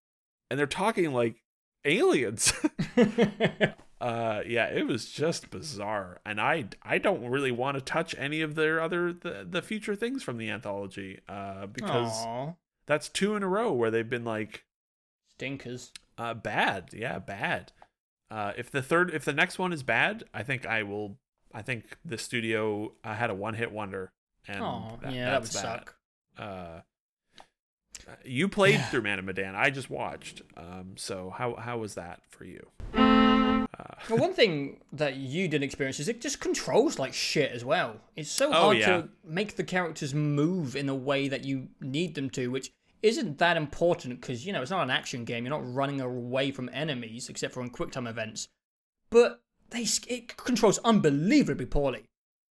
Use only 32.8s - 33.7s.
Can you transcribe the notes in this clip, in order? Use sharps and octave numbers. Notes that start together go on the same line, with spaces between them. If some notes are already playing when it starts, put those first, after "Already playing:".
A3 C4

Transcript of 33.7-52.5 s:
Uh, Well, one thing that you didn't experience is it just controls like shit as well. It's so Oh, hard yeah. to make the characters move in the way that you need them to, which isn't that important because you know it's not an action game. You're not running away from enemies except for in quick time events. But they it controls unbelievably poorly.